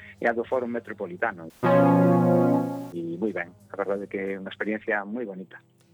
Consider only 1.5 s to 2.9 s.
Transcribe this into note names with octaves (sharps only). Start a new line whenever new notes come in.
B2 F3 C#4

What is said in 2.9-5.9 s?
E moi ben, a verdade que é unha experiencia moi bonita.